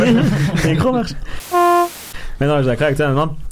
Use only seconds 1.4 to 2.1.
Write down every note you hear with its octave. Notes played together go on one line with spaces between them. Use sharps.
F4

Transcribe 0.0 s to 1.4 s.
C'est un gros marché.